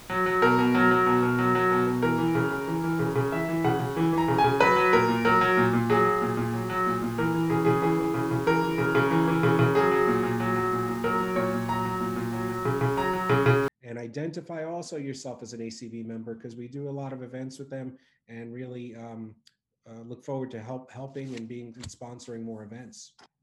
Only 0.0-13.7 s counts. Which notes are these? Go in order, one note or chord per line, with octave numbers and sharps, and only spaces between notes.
F#3
F#3
B2 A#4
B2
F#3
F#3
B2
B2
F#3
F#3
B2
B2
E3 A#4
E3
C#3
C#3
E3
E3
C#3
C#3
E3 E5
E3
C#3 F#5
C#3
E3
E3
A#5
C#3
G#5
C#3
F#3 B4
F#3
A#2 A#4
A#2
F#3 A#4
F#3
A#2
A#2
F#3 G#4
F#3
A#2
A#2
F#3
F#3
A#2
A#2
E3 A#4
E3
C#3 G#4
C#3 G#4
E3 G#4
E3
C#3
C#3
E3 A#4
E3
C#3
C#3
E3
E3
C#3
C#3
F#3 G#4
F#3
A#2
A#2
F#3
F#3
A#2
A#2
F#3 A#4
F#3
A#2 C#5
A#2
F#3 A#5
F#3
A#2
A#2
F#3
F#3
C#3
C#3
F#3 A#5
F#3
C#3
C#3